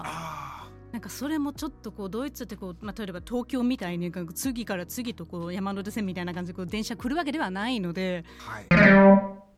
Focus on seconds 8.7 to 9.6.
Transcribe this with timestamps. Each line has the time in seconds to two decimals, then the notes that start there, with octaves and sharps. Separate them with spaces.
8.71 F3
8.77 G#3
8.83 G3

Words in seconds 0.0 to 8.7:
あなんかそれもちょっとこうドイツってこう、まあ、例えば東京みたいに次から次とこう山手線みたいな感じでこう電車来るわけではないのでーはい。